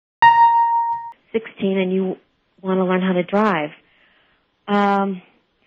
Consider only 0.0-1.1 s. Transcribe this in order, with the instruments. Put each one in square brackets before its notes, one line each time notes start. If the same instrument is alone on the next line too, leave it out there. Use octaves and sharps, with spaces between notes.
[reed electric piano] A#5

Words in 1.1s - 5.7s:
16 and you want to learn how to drive. Um,